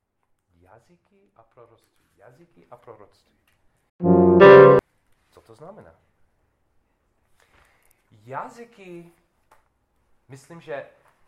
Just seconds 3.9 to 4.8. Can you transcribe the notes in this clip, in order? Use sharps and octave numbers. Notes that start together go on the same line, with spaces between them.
F#2 F3
C#3 G3 B4 C5